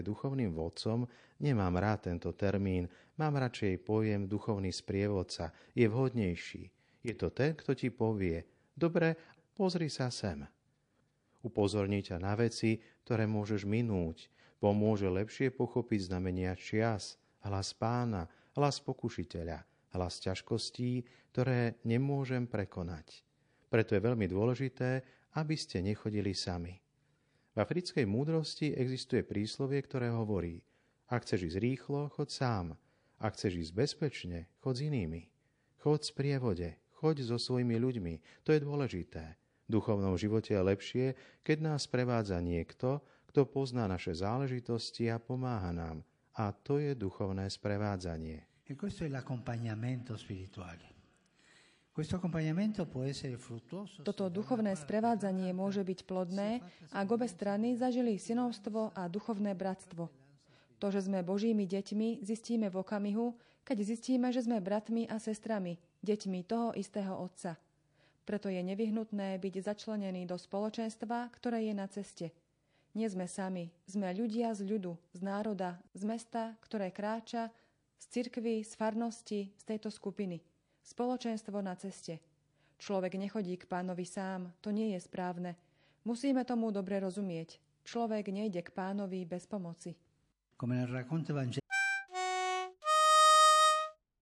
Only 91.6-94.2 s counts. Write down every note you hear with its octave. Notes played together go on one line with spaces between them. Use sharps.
G5
F#4
D#5